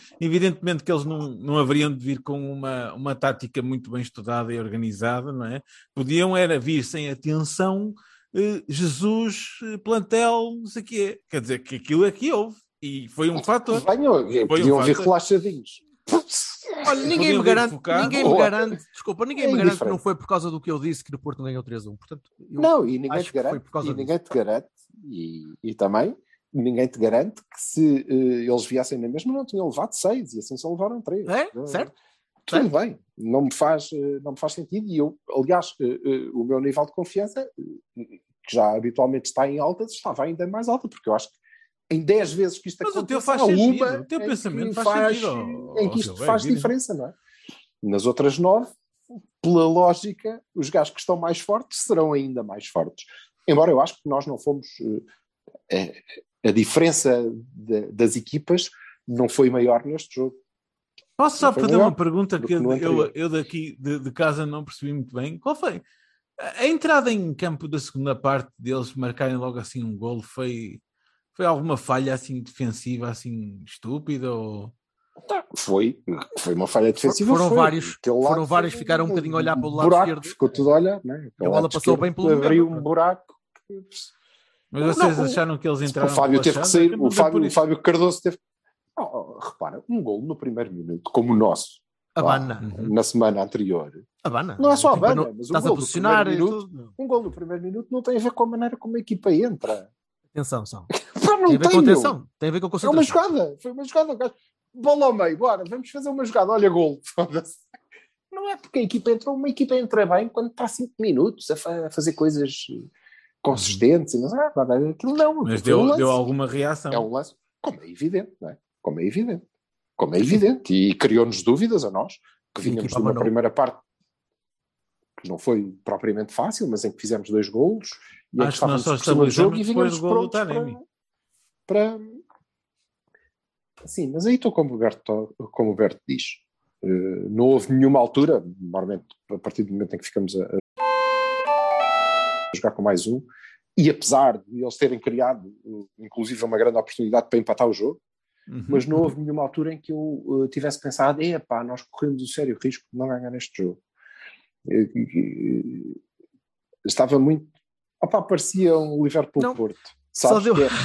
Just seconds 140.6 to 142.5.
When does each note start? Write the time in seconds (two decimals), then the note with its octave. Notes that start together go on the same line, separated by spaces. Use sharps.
140.80 C5 A5
141.46 D5 A5
141.58 G5
141.71 F#5
141.80 E5 G5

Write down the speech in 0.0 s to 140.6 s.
evidentemente que eles não, não haveriam de vir com uma, uma tática muito bem estudada e organizada, não é? Podiam era vir sem atenção, eh, Jesus, eh, plantel, não sei o quê. Quer dizer, que aquilo é que houve. E foi um fator. Venham, Foi um podiam vir fator. relaxadinhos. Olha, ninguém Podiam me garante. focado. Ninguém me garante. Desculpa, ninguém É me garante que não foi por causa do que eu disse que o Porto não ganhou 3-1. Portanto, eu- Não, e ninguém te garante, por causa e disso. ninguém te garante, e, e também ninguém te garante que se eh, eles viessem na mesma não tinham levado seis e assim só levaram três. É? Eh, Certo? Tudo bem, não me faz, eh, não me faz sentido e eu, aliás, o meu nível de confiança, que já habitualmente está em altas, estava ainda mais alta, porque eu acho que em 10 vezes que isto Mas o acontece, teu faz há sentido, uma o teu pensamento faz faz, sentido, ó, em que isto é faz diferença, não é? Nas outras nove, pela lógica, os gajos que estão mais fortes serão ainda mais fortes. Embora eu acho que nós não fomos. eh, a, a diferença de- das equipas não foi maior neste jogo. Posso só fazer uma pergunta que eu, anterior. eu daqui de, de casa não percebi muito bem? Qual foi? A a entrada em campo da segunda parte deles marcarem logo assim um golo foi, foi alguma falha assim defensiva, assim estúpida? Ou... Tá, Foi, foi uma falha defensiva. Foram foi. vários- foram lado vários ficaram um bocadinho a olhar para o lado buraco, esquerdo. Ficou tudo a olhar, né? Aquele bola passou bem pelo Abriu um buraco. Mas Não, vocês o- acharam que eles O entraram Fábio teve que sair, não o Fábio, o. Fábio Cardoso teve. Oh, oh, repara, um gol no primeiro minuto, como o nosso, Habana. Uhum. na semana anterior. Habana. Não é só Tipo, Habana, não- mas o Estás a gol do posicionar minuto- tudo. Um gol no primeiro minuto não tem a ver com a maneira como a equipa entra. Atenção, são. Pá, não Tem a ver com atenção. Tem a ver com É uma concentração. jogada, foi uma jogada. o gajo, Bola ao meio, bora, vamos fazer uma jogada. Olha, gol. Não é porque a equipa entrou, uma equipa entra bem quando está 5 minutos a, fa- a fazer coisas consistentes. e Não, sei, ah, aquilo não. Mas foi um deu, deu alguma reação. É um lance, como é evidente, não é? Como é evidente. Como é evidente. E criou-nos dúvidas a nós, que vinhamos equipa de uma primeira parte que não foi propriamente fácil, mas em que fizemos dois golos e Acho que nós só do jogo e prontos Taremi. para, para... Sim, mas aí estou como o Berto, como o Berto diz. Eh, não houve nenhuma altura, normalmente a partir do momento em que ficamos a, a